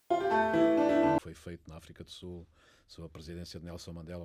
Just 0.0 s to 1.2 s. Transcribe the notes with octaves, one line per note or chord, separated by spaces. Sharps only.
F4
G4
A3 A4
E3 E4
D4
E4
D3 D4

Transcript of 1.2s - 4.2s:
foi feito na África do Sul, sob a presidência de Nelson Mandela,